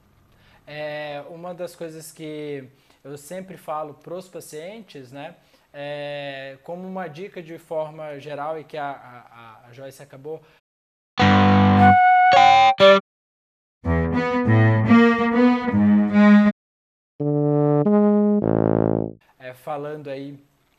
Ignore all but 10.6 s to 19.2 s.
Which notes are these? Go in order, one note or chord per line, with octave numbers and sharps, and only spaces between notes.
G2 B3
F#5
C#5 G5
G3 D5
E2
B3
A2
A#3
B3
G#2
G#3
D3
G#3
A1